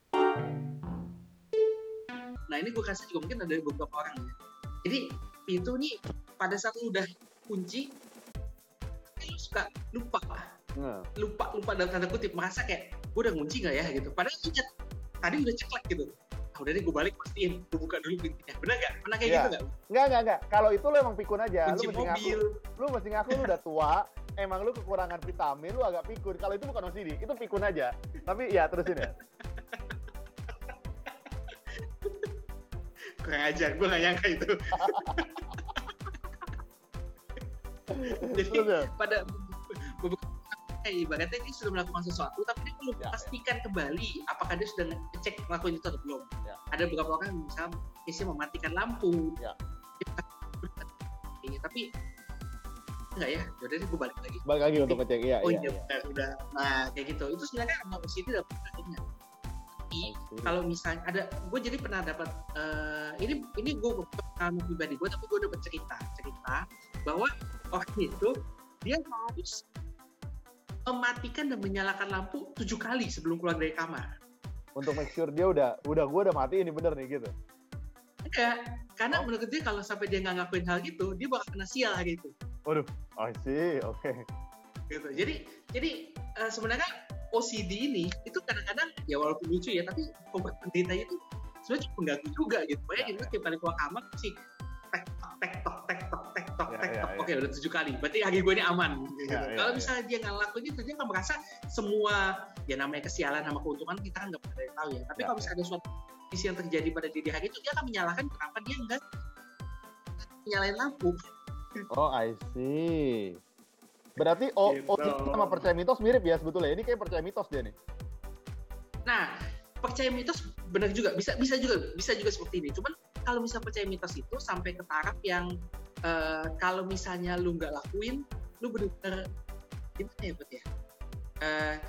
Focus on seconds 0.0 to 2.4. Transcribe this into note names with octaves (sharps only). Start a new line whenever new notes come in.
D4 F#4 A4 F5 G5 A#5
B2 D3
B1 F2
A4
B3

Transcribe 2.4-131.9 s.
Nah ini gue rasa juga mungkin ada beberapa orang ya. Jadi pintu nih pada saat lu udah kunci lu suka lupa. Nah. lupa lupa dalam tanda kutip. Merasa kayak gue udah ngunci nggak ya? Gitu. Padahal tadi udah ceklek gitu udah deh gue balik pastiin gue buka dulu pintunya bener gak pernah kayak Iya. gitu gak Enggak, enggak, enggak. Kalau itu lo emang pikun aja. kunci lu mesti mobil ngaku, lu mesti ngaku lu udah tua, emang lu kekurangan vitamin, lu agak pikun. Kalau itu bukan OCD, itu pikun aja. Tapi ya terusin ya. kurang ajar gue gak nyangka itu jadi ya. pada ibaratnya dia sudah melakukan sesuatu tapi dia belum Ya, ya. pastikan kembali apakah dia sudah ngecek ngelakuin itu atau belum Ya. ada beberapa orang yang misalnya isi mematikan lampu Ya. Iya, tapi enggak ya yaudah deh gue balik lagi Balik lagi untuk ngecek. Iya, oh iya. iya udah, udah nah kayak gitu itu sebenarnya emang OCD dalam praktiknya tapi I see. kalau misalnya ada gue jadi pernah dapat eh, ini ini gue pengalaman pribadi gue tapi gue dapat cerita cerita bahwa orang itu dia harus mematikan dan menyalakan lampu tujuh kali sebelum keluar dari kamar Untuk make sure dia udah, udah gue udah mati ini bener nih gitu. enggak karena Oh. menurut dia kalau sampai dia nggak ngakuin hal gitu dia bakal kena sial gitu Waduh, I see, oke. gitu jadi jadi eh, sebenarnya OCD ini itu kadang-kadang ya walaupun lucu ya tapi obat penderitanya itu sebenarnya cukup mengganggu juga gitu Ya, banyak gitu ya. tiap kali keluar kamar sih tek tek tek Ya, ya, ya. Oke udah tujuh kali. Berarti kaki gue ini aman. gitu. Ya, ya, Kalau ya. misalnya dia nggak ngelakuin itu dia nggak merasa semua ya namanya kesialan sama keuntungan kita kan nggak pernah ada yang tahu ya. Tapi Ya, kalau misalnya ada suatu kondisi yang terjadi pada diri hari itu dia akan menyalahkan kenapa dia nggak nyalain lampu. Oh, I see. Berarti O- Gitu. OCD sama percaya mitos mirip ya sebetulnya. Ini kayak percaya mitos dia nih. Nah, percaya mitos benar juga bisa bisa juga bisa juga seperti ini. Cuman kalau misalnya percaya mitos itu sampai ke taraf yang eh, kalau misalnya lu nggak lakuin, lu benar-benar gimana ya buat ya? Eh,